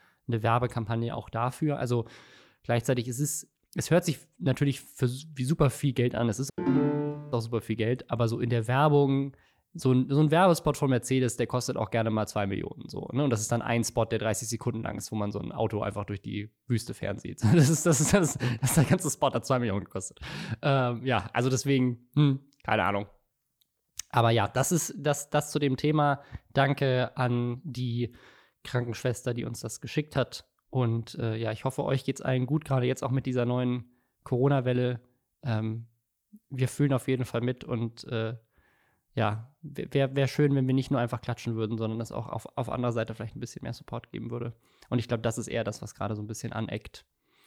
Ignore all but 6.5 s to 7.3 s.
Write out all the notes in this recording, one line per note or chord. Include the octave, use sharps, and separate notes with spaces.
F3
C#3
D3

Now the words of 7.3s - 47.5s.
auch super viel Geld, aber so in der Werbung so ein, so ein Werbespot von Mercedes, der kostet auch gerne mal zwei Millionen. So, ne? Und das ist dann ein Spot, der 30 Sekunden lang ist, wo man so ein Auto einfach durch die Wüste fernsieht. Das ist, das ist, das ist, das ist der ganze Spot, hat zwei Millionen gekostet. Ähm, ja, also deswegen, hm, keine Ahnung. Aber ja, das ist das, das zu dem Thema. Danke an die Krankenschwester, die uns das geschickt hat. Und äh, ja, ich hoffe, euch geht es allen gut, gerade jetzt auch mit dieser neuen Corona-Welle. Ähm, wir fühlen auf jeden Fall mit und äh, ja, wäre wär schön, wenn wir nicht nur einfach klatschen würden, sondern es auch auf, auf anderer Seite vielleicht ein bisschen mehr Support geben würde. Und ich glaube, das ist eher das, was gerade so ein bisschen aneckt.